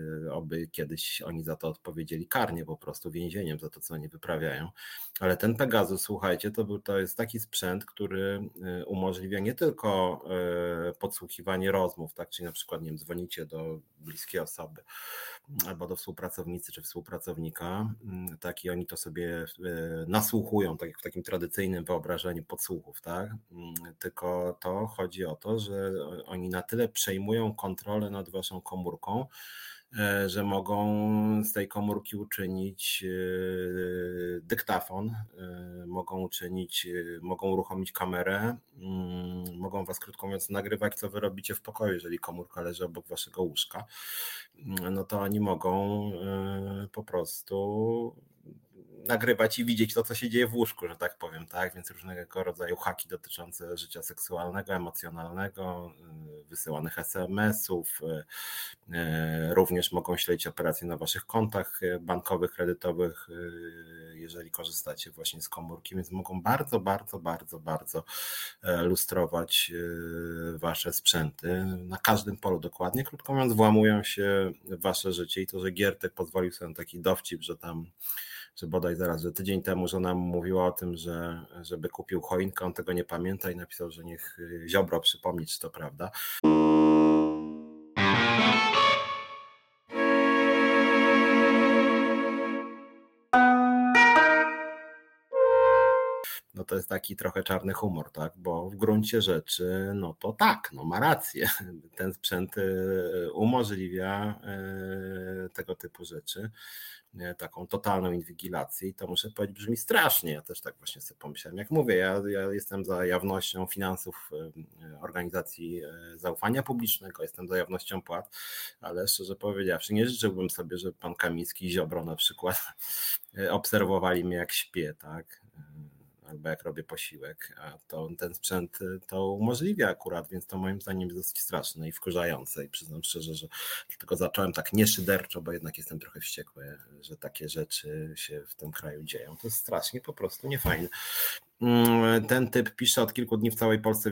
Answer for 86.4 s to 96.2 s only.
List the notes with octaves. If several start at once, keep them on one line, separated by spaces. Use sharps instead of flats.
D#2
G2
A#2
A3 B3
A4
C#5 D5
A#3 C#4 E4 A#4 C#5
B3
A#4
D#4
A#4 C5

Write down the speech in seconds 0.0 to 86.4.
e, oby kiedyś oni za to odpowiedzieli karnie po prostu więzieniem za to, co oni wyprawiają. Ale ten Pegasus, słuchajcie, to, był, to jest taki sprzęt, który e, umożliwia nie tylko e, podsłuchiwanie rozmów, tak, czyli na przykład, nie wiem, dzwonicie do bliskiej osoby albo do współpracownicy czy współpracownika, mm, tak, i oni to sobie nasłuchują, tak jak w takim tradycyjnym wyobrażeniu podsłuchów, tak, mm, tylko to chodzi o to, że oni na tyle przejmują kontrolę nad waszą komórką, e, że mogą z tej komórki uczynić dyktafon, mogą uczynić, mogą uruchomić kamerę, mm, mogą was krótko mówiąc nagrywać, co wy robicie w pokoju, jeżeli komórka leży obok waszego łóżka, mm, no to oni mogą po prostu nagrywać i widzieć to, co się dzieje w łóżku, że tak powiem, tak? Więc różnego rodzaju haki dotyczące życia seksualnego, emocjonalnego, y, wysyłanych SMS-ów, y, y, również mogą śledzić operacje na waszych kontach bankowych, kredytowych, jeżeli korzystacie właśnie z komórki, więc mogą bardzo, bardzo, bardzo, bardzo lustrować wasze sprzęty na każdym polu dokładnie. Krótko mówiąc, włamują się w wasze życie i to, że Giertek pozwolił sobie na taki dowcip, że tam że bodaj zaraz, że tydzień temu żona mu mówiła o tym, że żeby kupił choinkę, on tego nie pamięta i napisał, że niech y, Ziobro przypomni, czy to prawda.